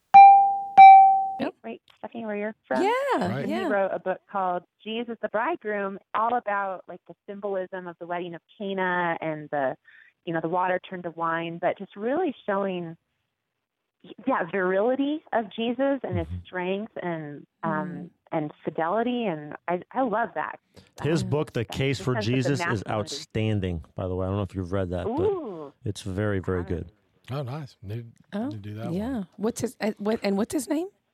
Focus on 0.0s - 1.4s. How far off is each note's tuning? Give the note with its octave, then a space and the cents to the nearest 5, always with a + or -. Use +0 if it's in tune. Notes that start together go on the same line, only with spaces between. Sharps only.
G5 +15
G5 -20